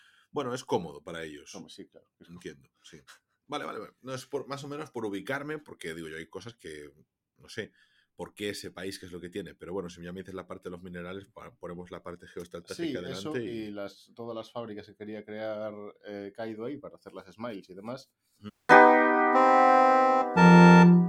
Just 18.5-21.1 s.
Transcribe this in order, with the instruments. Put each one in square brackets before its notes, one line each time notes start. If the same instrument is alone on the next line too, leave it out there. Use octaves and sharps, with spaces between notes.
[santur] B3 D#4 G4
[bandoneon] C4
[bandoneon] F2 A#4 A5 [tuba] F3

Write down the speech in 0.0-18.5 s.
Bueno, es cómodo para ellos. Sí, claro. Entiendo, sí. Vale, vale, vale. No es por, más o menos por ubicarme, porque digo yo, hay cosas que no sé por qué ese país qué es lo que tiene. Pero bueno, si ya me dices la parte de los minerales, ponemos la parte Sí, geoestratégica eso delante y y. las, todas las fábricas que quería crear eh, Kaido ahí para hacer las smiles y demás,